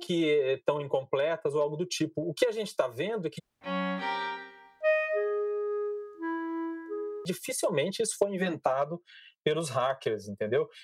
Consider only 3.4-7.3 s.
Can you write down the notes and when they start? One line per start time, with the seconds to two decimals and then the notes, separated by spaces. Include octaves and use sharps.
3.62 F#3 C#4
3.99 C4 G4 A#4
4.83 D#5
5.15 G#4
6.17 E4
6.90 G#4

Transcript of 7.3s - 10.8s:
dificilmente isso foi inventado pelos hackers, entendeu?